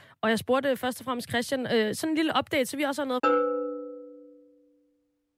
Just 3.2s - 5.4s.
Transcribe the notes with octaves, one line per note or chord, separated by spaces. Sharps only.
D4 B4 C5 E6